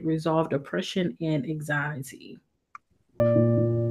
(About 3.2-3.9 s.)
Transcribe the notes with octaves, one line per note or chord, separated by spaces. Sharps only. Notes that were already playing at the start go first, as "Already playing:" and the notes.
Already playing: A#2 D5
A#2
A#2